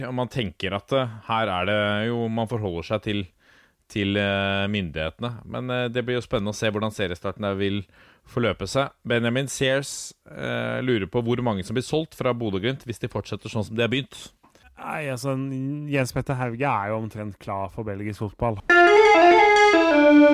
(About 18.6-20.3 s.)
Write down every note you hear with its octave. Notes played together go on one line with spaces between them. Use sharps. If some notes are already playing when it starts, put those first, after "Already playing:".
F4
G#4
A4
G#4
E4
F4
A4
G#4
G#4
E4
D4